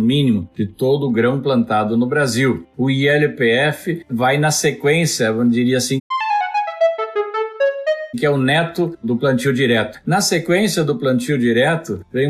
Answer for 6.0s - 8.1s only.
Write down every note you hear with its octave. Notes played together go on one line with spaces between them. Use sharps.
C6
A5
G#5
F#5
G#5
E5
E5
A4
G#4
A4
C#5
D#5